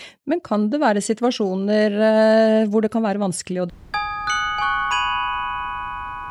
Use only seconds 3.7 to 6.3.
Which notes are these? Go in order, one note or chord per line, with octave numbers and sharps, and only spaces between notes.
G#5 D#6 G#6
D#6 F#6 C#7 F#7
G#5 C#6 F#6
B5 G#6 D#7 F#7